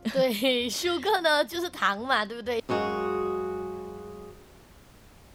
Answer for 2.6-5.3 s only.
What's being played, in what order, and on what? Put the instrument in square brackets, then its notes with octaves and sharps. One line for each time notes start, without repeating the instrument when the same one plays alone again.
[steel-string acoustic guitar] F#2 G#3 F#4 G#4 F5